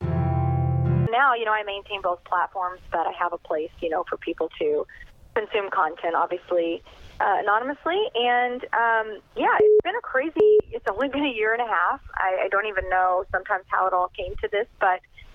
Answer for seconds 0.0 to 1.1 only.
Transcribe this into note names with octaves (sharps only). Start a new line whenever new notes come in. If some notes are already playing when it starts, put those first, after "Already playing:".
F2 C3 E3
E3 G3 B3 F4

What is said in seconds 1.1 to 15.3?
now, you know, I maintain both platforms, but I have a place, you know, for people to consume content, obviously uh, anonymously. And um, yeah, it's been a crazy. It's only been a year and a half. I, I don't even know sometimes how it all came to this, but